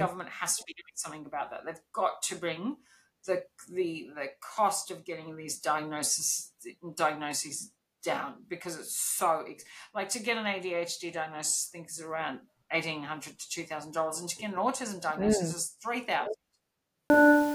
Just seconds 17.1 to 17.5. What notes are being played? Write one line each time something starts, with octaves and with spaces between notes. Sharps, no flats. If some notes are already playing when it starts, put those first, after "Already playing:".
Already playing: D4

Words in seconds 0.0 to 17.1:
government has to be doing something about that. They've got to bring the the the cost of getting these diagnosis diagnoses down because it's so like to get an ADHD diagnosis, I think is around eighteen hundred to two thousand dollars, and to get an autism diagnosis mm. is three thousand.